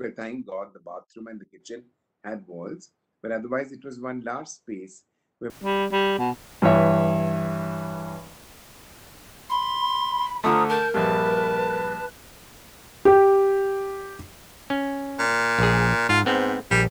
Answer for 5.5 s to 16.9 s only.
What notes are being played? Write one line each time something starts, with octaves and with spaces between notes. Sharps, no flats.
G3
G3
B2
G2 E3 C#5 E5
B5 C6
D3 A3 F4 C5 A#5 D#6
A#4 A5 G6
A#1 G2 B4 A5 F#6
G4
C#4
A#2
A#1 G#4
G#2 F4
G#2 B3 C4
A#1 G3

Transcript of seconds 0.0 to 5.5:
Well, thank God the bathroom and the kitchen had walls, but otherwise it was one large space where